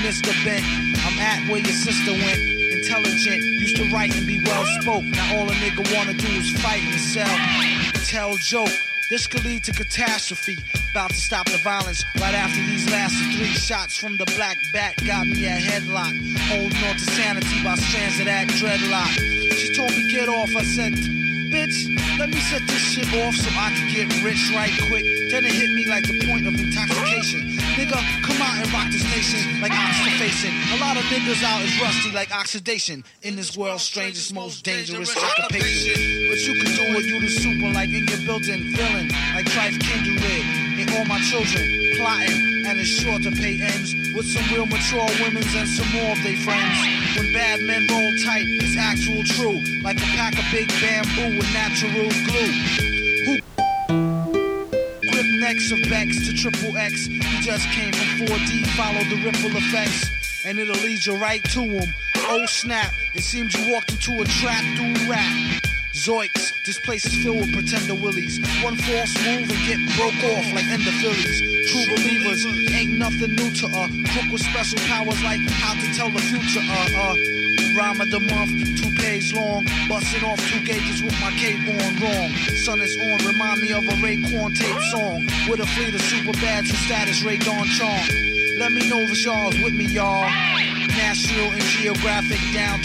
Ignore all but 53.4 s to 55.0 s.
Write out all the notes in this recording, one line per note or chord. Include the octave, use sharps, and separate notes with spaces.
G5
E3
G4
C5